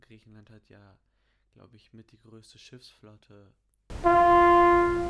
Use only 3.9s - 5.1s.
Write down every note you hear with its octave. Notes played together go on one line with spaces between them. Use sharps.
F4